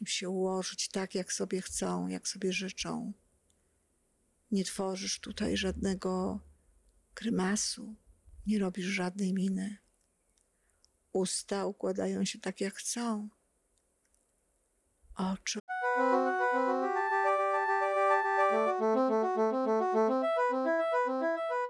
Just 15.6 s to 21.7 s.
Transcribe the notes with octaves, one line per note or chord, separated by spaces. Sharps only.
F#5
B4
C4
F#4
F#5
B4
C4
F#4
G4
A5
G4
D5
G4
A5
G4
D5
G4
A5
G4
D5
A3
F#4
A3
C4
A3
F#4
A3
C4
A3
F#4
A3
C4
E5
B4
C4
E4
E5
B4
C4
E4
E5
B4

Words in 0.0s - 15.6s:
im się ułożyć tak, jak sobie chcą, jak sobie życzą. Nie tworzysz tutaj żadnego grymasu, nie robisz żadnej miny. Usta układają się tak, jak chcą. Oczy